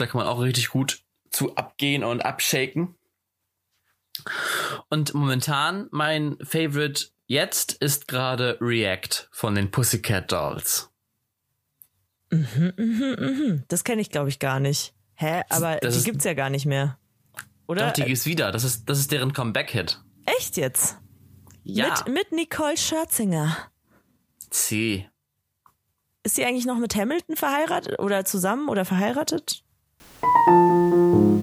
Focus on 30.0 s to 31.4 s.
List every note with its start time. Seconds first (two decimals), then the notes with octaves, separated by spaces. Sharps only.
30.23 B5
30.35 A#5
30.47 F3 A5
30.69 F3
30.91 F3
31.13 G#2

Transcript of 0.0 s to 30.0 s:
Da kann man auch richtig gut zu abgehen und abshaken. Und momentan mein Favorite jetzt ist gerade React von den Pussycat Dolls. Mhm, mhm, mhm. Das kenne ich, glaube ich, gar nicht. Hä? Aber das die ist, gibt's ja gar nicht mehr. Oder? Doch, die gibt's wieder. Das ist, das ist deren Comeback-Hit. Echt jetzt? Ja. Mit, mit Nicole Scherzinger. Sie. Ist sie eigentlich noch mit Hamilton verheiratet oder zusammen oder verheiratet?